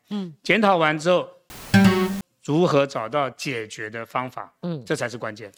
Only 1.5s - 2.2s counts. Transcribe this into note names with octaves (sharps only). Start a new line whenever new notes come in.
G3
F#3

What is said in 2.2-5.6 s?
如何找到解决的方法？嗯，这才是关键。